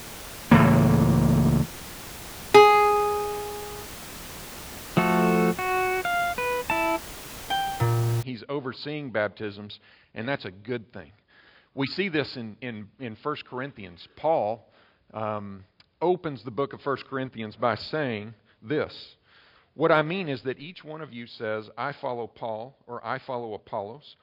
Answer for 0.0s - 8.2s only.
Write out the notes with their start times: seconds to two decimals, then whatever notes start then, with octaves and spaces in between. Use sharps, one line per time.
0.51 C#2 A2 E3 A#3
2.54 G#4
4.97 F3 A3 F#4 A4
5.59 F#4
6.05 F5
6.38 B4
6.70 E4 A5
7.50 G5
7.80 A#2